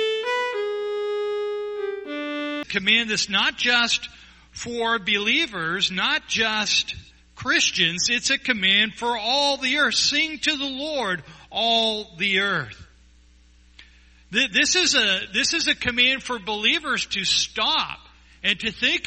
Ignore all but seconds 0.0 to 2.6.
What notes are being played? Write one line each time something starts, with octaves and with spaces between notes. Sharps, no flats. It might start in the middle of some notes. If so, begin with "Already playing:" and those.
Already playing: A4
B4
G#4
G4
D4